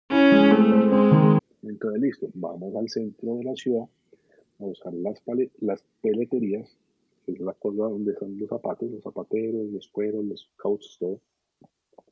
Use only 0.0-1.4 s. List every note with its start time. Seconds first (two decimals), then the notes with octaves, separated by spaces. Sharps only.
0.12 C#4 E4
0.32 G#3
0.51 A3 C4
0.72 C5
0.91 G#3 C4
1.11 D#3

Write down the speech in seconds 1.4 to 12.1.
Entonces, listo, vamos al centro de la ciudad a buscar las, pale- las peleterías, que es la cosa donde están los zapatos, los zapateros, los cueros, los cauchos, todo.